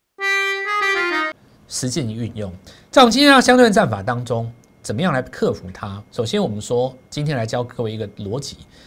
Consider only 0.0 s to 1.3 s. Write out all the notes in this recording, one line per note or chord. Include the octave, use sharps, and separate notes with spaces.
G4
G#4
G4
F4
D#4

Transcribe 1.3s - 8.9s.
实践运用，在我们今天的相对战法当中。怎么样来克服它？首先，我们说今天来教各位一个逻辑，